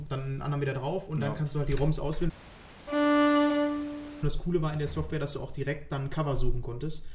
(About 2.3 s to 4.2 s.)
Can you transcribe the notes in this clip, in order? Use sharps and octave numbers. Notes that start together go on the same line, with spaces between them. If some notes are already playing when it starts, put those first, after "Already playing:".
D4